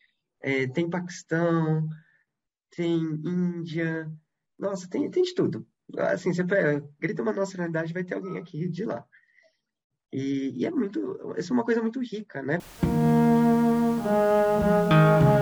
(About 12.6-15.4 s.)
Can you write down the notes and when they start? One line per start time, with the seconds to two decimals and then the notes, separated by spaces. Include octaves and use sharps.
12.83 D#3 A#3
14.01 G#3
14.61 F3 G#3
14.91 D#3 G#3
15.21 C#3